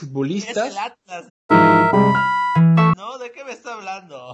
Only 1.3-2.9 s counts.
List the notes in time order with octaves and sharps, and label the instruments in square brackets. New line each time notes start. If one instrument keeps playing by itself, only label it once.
[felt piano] G#2 E3 F3 [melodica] A#4 E5
[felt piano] C3 G3 G#3 [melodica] B5
[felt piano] F6
[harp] E3
[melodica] A3 [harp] E5 C#6 E6